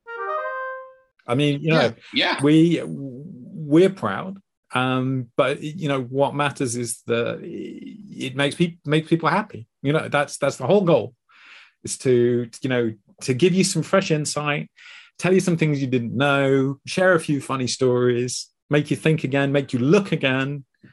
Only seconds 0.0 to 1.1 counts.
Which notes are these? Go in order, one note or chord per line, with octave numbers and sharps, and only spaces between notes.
A#4
G4
D#5
C5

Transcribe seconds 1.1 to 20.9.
I mean, you know, Yeah. yeah. we we're proud um but you know what matters is the it makes people makes people happy you know that's that's the whole goal is to you know to give you some fresh insight tell you some things you didn't know share a few funny stories make you think again make you look again